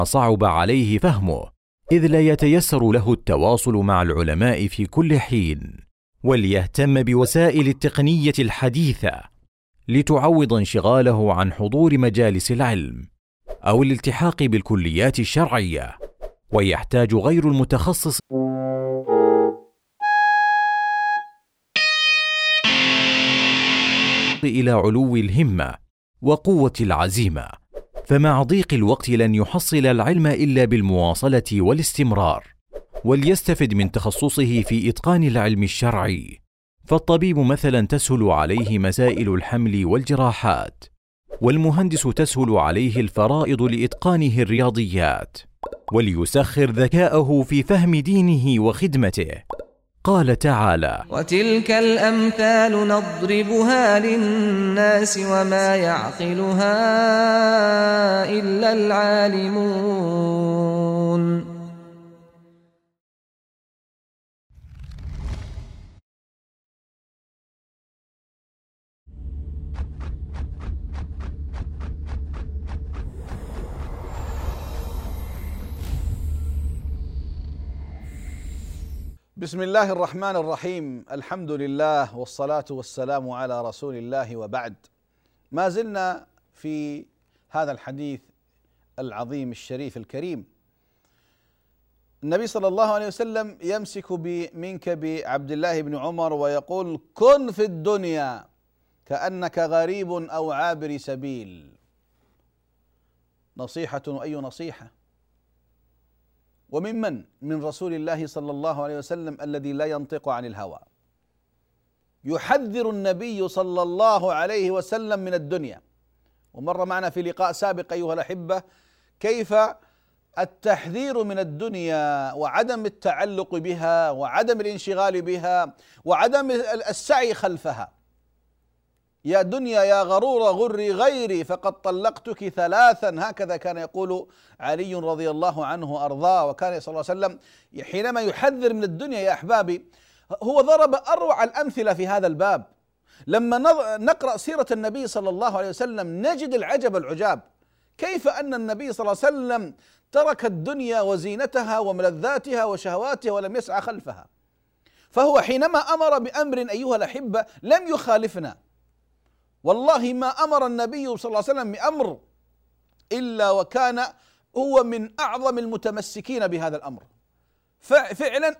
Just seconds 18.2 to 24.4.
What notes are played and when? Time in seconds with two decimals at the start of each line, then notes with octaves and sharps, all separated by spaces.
18.33 C3
19.07 A2 G4 G#4 A#4
20.02 G#5
21.76 D#5
22.65 C3 A3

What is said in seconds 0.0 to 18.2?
صعب عليه فهمه إذ لا يتيسر له التواصل مع العلماء في كل حين وليهتم بوسائل التقنية الحديثة لتعوض انشغاله عن حضور مجالس العلم أو الالتحاق بالكليات الشرعية ويحتاج غير المتخصص